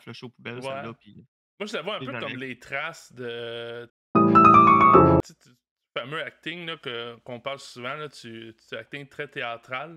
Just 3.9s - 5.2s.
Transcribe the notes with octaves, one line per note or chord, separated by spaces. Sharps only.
A2 E3 G3 D#6
E6
D#6
D6
C#6
C#6
F2 C#3 E3 E6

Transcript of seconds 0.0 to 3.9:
flusher aux poubelles, Ouais. celle-là. Puis... Moi, je la vois un peu comme les traces de.